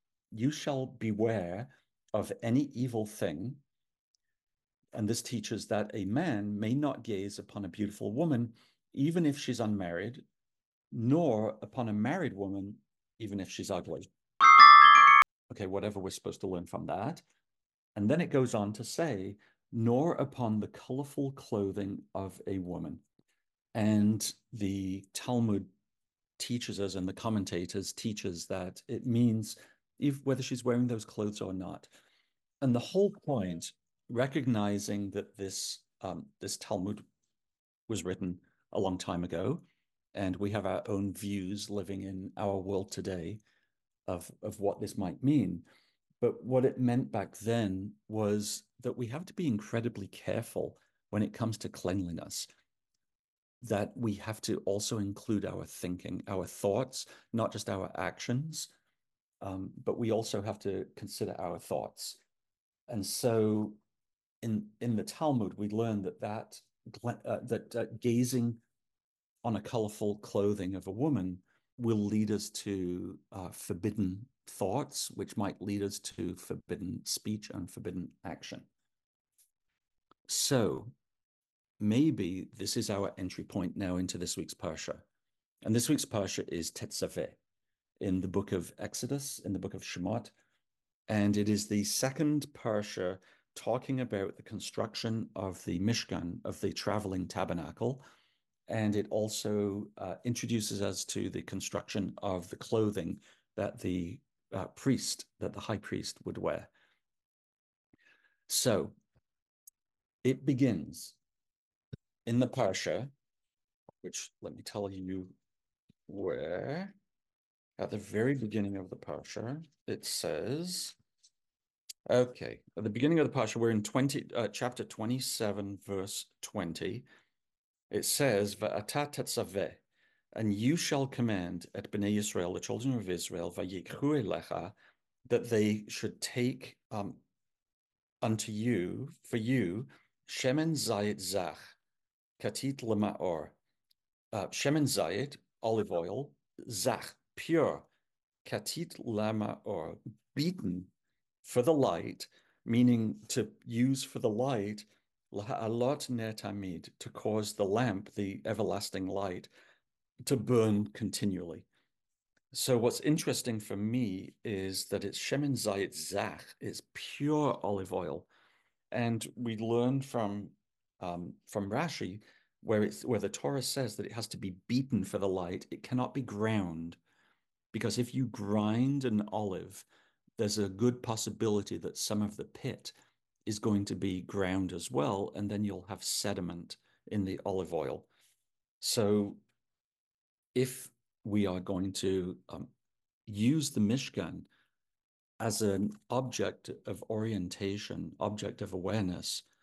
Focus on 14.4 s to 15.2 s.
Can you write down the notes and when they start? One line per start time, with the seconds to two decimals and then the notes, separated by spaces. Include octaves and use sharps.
14.41 C#6 D#6 E6 G6 C7
14.58 C#6 D6 A6 B6
14.82 G#6 G7
14.95 C#6 D7
15.07 C#7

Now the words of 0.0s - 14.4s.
you shall beware of any evil thing and this teaches that a man may not gaze upon a beautiful woman, even if she's unmarried, nor upon a married woman, even if she's ugly.